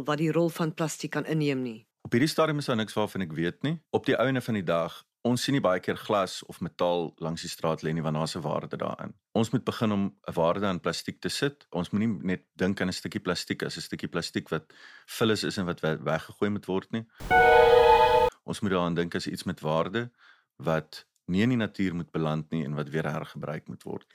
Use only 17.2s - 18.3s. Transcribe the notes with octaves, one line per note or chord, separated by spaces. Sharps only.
A#4 B4 D#5 F#5 G#5 A5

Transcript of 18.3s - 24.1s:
Ons moet daaraan dink as iets met waarde wat nie in die natuur moet beland nie en wat weer hergebruik moet word.